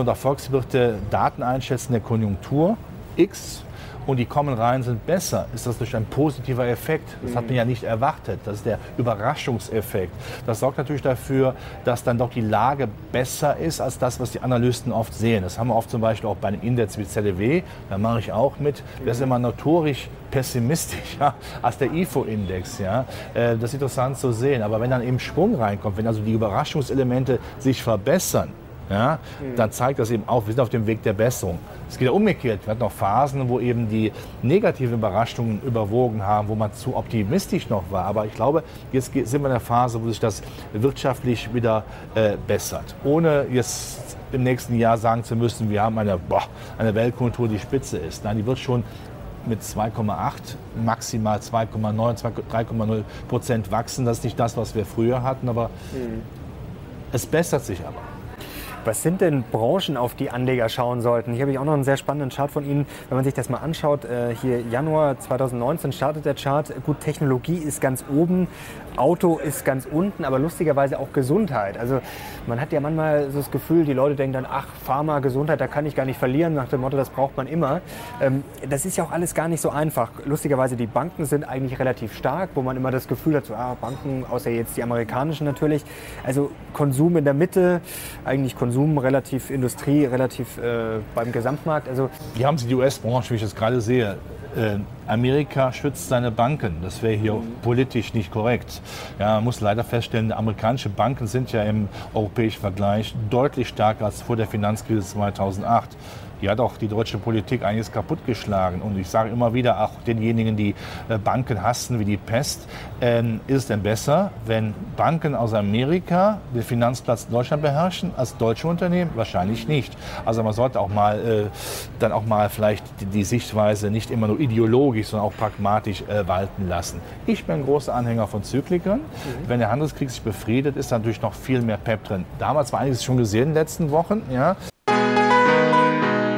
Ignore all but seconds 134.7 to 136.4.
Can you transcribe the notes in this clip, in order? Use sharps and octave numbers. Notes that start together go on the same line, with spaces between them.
B2 G#3 B3 G#4 G#5
G#4 G#5
B4 B5
D#3 G#3 B3 D#4
B4 B5
B2 G#3 D#4